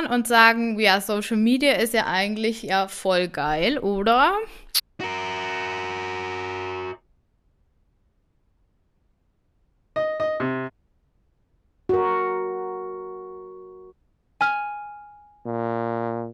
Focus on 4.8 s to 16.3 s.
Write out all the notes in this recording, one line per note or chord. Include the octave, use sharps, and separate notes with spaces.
F#4 A#4
D#5
D#5
C3
F#4 A#4
G#5 F6
A#2